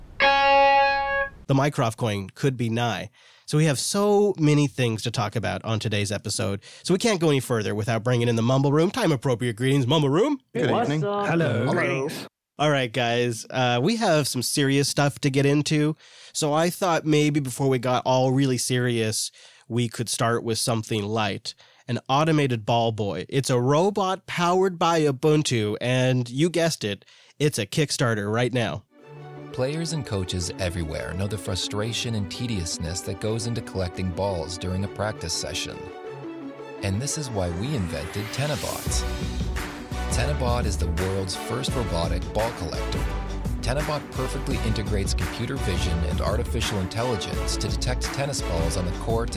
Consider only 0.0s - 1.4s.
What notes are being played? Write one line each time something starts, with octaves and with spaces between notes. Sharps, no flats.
C#5 G#5